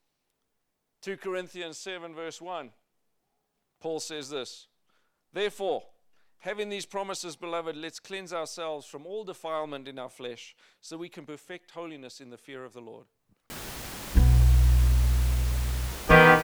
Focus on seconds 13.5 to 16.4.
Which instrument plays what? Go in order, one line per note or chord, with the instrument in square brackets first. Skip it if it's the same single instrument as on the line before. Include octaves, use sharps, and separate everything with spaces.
[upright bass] B1 B3
[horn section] D#3 B3 G4 [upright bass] E3 E4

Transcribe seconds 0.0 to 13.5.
2 Corinthians 7, verse 1. Paul says this Therefore, having these promises, beloved, let's cleanse ourselves from all defilement in our flesh, so we can perfect holiness in the fear of the Lord.